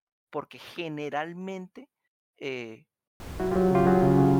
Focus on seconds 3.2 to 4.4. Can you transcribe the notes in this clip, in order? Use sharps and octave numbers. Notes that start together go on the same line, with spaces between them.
F#3 E4 F#4
F4 G4
F#3
C#3 F4 G4
F#3 F#4 G#4
C#3
C#3